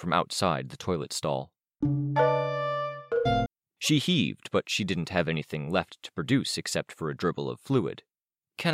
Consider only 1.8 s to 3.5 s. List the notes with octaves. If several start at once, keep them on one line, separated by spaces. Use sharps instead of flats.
C#3 D4
B4 D5 D#5 A5
A#4 B4
F1 A2 C3 F5